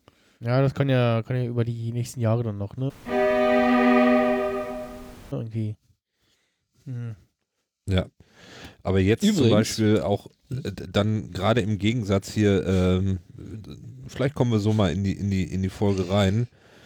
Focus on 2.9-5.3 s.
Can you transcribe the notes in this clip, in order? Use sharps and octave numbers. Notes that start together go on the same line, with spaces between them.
B3 G4 D#5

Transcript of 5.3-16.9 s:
Irgendwie. Hm. Ja. Aber jetzt zum Übrigens- Beispiel auch äh, dann gerade im Gegensatz hier, ähm, vielleicht kommen wir so mal in die, in die, in die Folge rein.